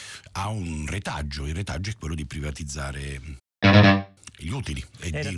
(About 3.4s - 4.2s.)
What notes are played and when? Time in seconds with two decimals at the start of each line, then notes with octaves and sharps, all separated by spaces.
3.64 G2
3.73 G#2
3.83 G2